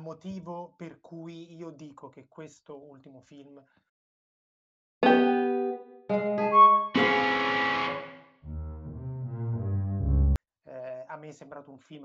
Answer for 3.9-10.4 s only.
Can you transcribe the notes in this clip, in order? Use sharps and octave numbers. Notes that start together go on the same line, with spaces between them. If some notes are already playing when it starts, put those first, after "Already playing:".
B3 G4
G#3 F5
G#4 A5
C#6
E3 C4 C#4 G#4 F5
D#2
C3
A#2
G2
C#2